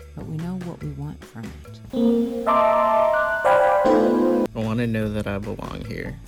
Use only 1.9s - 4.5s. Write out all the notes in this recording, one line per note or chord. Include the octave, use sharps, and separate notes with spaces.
A#3 C4
D#5 E5 A5 A#5 C6 D6
F#6
C5 D5 F5 G5 G#5 B5
A3 B3 D#4 F4 B4 C5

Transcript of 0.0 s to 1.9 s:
but we know what we want from it.